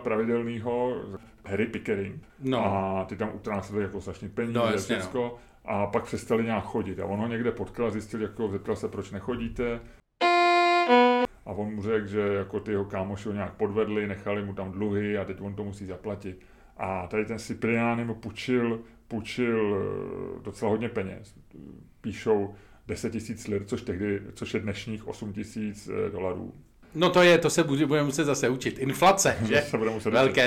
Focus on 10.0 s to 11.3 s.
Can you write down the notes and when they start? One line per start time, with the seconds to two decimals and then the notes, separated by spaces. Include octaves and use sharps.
10.21 F4
10.89 B3